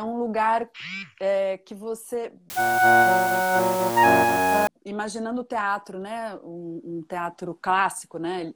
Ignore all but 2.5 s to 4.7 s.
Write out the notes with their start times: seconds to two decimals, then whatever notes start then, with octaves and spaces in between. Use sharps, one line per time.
2.56 A#2 F#5
2.81 A#2
3.05 F#3
3.30 F#3
3.54 A#2
3.79 A#2
3.97 A#5
4.03 F#2 G#5
4.27 F#2
4.52 G#3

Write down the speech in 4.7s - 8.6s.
imaginando o teatro, né, um, um, teatro clássico, né,